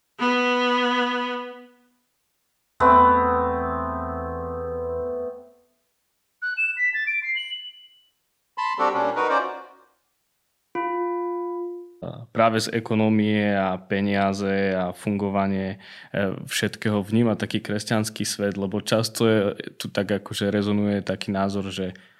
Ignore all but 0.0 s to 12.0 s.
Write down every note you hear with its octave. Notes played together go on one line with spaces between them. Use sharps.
B3
E2 A3 B3 C4
F#6
E7
B6
A6
D7
C7
F#7
A5 B5 C6
G3 C4 D4 F#4 G4 A4
A#2 G3 C#4 D4
D#4 F#4 A#4 B4
C#4 F4 F#4 C5 D5
F4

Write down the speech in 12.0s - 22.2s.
práve z ekonomie a peniaze a fungovanie eh, všetkého vníma taký kresťanský svet, lebo často je, tu tak akože rezonuje taký názor, že